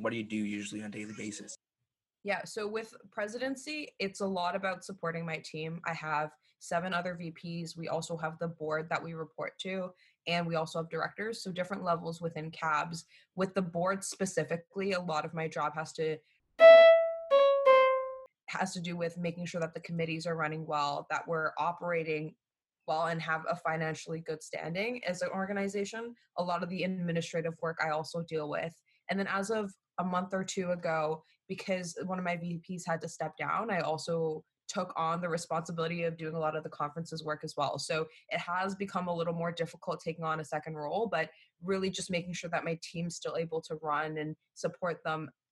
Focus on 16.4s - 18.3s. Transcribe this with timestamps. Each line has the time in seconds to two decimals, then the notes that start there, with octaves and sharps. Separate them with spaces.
16.60 E5
17.31 C#5
17.66 C5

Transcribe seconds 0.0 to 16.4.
what do you do usually on a daily basis? Yeah, so with presidency, it's a lot about supporting my team. I have seven other VPs. We also have the board that we report to, and we also have directors, so different levels within CABS. With the board specifically, a lot of my job has to